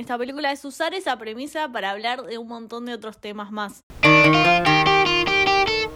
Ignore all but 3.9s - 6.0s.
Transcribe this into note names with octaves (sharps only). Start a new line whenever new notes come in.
D#3 D4
D#3
F4
F3
D#3 G4
G4
F4
G4
G4
A4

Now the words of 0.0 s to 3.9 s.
esta película, es usar esa premisa para hablar de un montón de otros temas más.